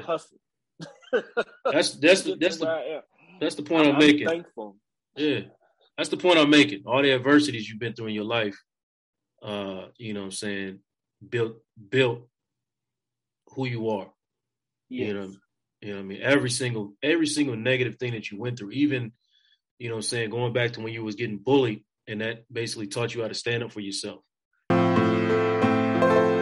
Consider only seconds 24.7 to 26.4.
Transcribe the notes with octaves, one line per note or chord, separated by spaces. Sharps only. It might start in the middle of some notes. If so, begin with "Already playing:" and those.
Already playing: A2 F3 C4
A2
A3
A2 C4
F3
C5
A4
C5